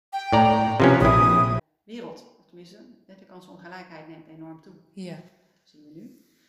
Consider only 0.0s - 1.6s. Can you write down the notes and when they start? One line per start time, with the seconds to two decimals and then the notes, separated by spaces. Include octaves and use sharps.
0.13 G5
0.33 A2 D5 A#5
0.80 C3 F3 C#4 B4
1.01 A#1 E4 D#6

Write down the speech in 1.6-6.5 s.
wereld. Tenminste, de kansenongelijkheid neemt enorm toe. Ja. Dat zien we nu.